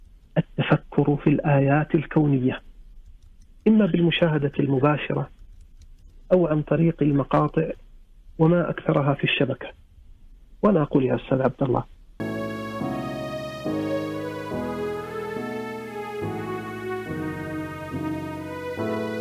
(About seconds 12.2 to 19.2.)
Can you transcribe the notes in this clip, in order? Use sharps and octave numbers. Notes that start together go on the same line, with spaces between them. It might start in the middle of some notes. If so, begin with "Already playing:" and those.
Already playing: B1 A2 E3 A3 C#4 C#5
C#2 B2 F#3 C#4 E4 D#5
G#1 G#2 D#3 G#3 C#5
B4
E1 E2 B2 G#3 G#4
A4
B2 A3 D#4 F#4
G#4
B1 A2 E3 G#3 F#4
F#4
F#1 E2 D#3 D#4
D#4
F#2 C#3 E3 D#4
B4
A2 F#3 A3 E4 G#4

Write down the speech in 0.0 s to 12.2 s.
التفكر في الآيات الكونية. إما بالمشاهدة المباشرة أو عن طريق المقاطع وما أكثرها في الشبكة. وأنا أقول يا أستاذ عبد الله